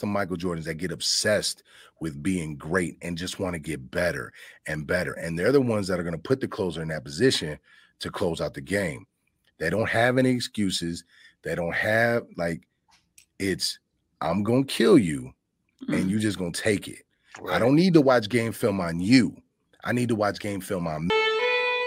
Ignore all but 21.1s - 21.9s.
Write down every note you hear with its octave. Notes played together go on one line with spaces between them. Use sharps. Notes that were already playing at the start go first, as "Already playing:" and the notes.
Already playing: A4
B4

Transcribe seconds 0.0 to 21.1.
the Michael Jordans that get obsessed with being great and just want to get better and better. And they're the ones that are going to put the closer in that position to close out the game. They don't have any excuses. They don't have like it's I'm going to kill you and Mm. you just going to take it. I don't need to watch game film on you. I need to watch game film on